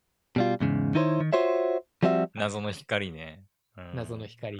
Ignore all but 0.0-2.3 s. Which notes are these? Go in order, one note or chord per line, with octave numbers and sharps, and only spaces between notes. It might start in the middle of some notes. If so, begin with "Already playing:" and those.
B2 G3 F4
E2 G#2 C#3
D#3 D#4 E4 A#4 C5 C#5
D#3
F4 F#4 C5 C#5 E5
F3 G3 C4 F#4 E5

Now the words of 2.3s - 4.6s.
謎の光ね。うん謎の光。